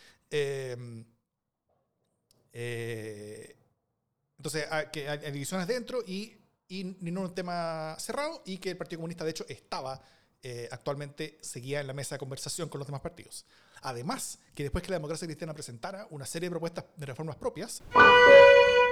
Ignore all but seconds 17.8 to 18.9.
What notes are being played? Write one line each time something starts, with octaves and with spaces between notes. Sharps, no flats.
B4 B5 D6 F#6
C#5